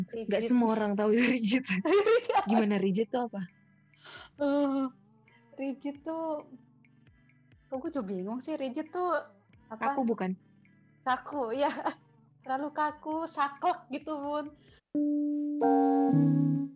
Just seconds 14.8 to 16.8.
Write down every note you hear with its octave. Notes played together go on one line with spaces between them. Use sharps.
D4
C#4 A#4 F5 G5
D#3 B3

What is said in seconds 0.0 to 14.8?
Rigid. Gak semua orang tahu itu rigid. Gimana rigid tuh apa? Uh, rigid tuh kok gue juga bingung sih rigid tuh apa? Aku bukan? Kaku ya terlalu kaku saklek gitu bun.